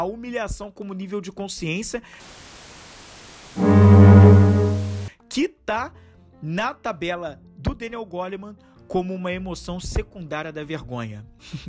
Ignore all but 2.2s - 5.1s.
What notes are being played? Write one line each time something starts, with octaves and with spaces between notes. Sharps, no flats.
G2 G#3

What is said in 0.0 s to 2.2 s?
humilhação como nível de consciência